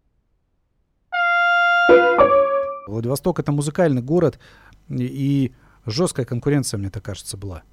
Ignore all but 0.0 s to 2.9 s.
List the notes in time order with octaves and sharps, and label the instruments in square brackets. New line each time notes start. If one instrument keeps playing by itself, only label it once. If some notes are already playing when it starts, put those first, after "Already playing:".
[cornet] F5
[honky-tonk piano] F4 B4
C#5 D6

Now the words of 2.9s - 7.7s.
Владивосток это музыкальный город, и жесткая конкуренция, мне так кажется, была.